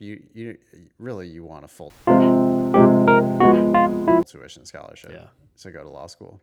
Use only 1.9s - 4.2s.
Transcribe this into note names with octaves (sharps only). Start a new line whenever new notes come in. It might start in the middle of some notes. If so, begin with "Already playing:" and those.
C3 F3 G#3 C4 F4
C3 F3 G#3 C4 G4
A#4
F3 G#3 B3 F#4
F4
F3 E4